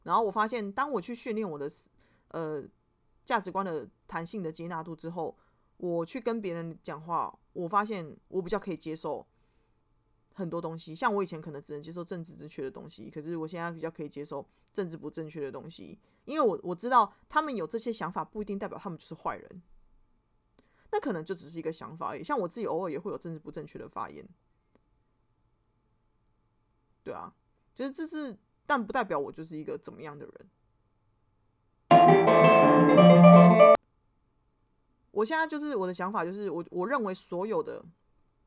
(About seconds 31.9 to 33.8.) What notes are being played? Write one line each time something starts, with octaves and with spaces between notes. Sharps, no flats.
E2 F4
E2 G4
A3 C5
E2 C5
D3
E2
C5
F3 D5
C5
F3
D5
A3 C5
A3
D5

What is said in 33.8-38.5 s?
我现在就是我的想法，就是我我认为所有的